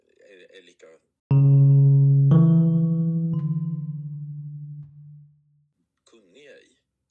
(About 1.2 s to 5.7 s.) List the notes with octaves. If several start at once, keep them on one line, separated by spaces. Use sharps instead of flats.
C#3
E3
D3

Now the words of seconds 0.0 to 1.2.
är, är lika